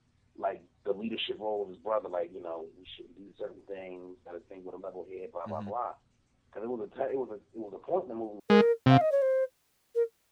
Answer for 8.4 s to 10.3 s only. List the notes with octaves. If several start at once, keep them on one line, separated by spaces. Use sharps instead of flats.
G#3 A#4
C3 F5
D#5
C#5
C5
A#4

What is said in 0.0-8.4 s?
like the leadership role of his brother, like you know we shouldn't do certain things, got to think with a level head, blah blah Mhm. blah. Because it was a t- it was a it was a point in the movie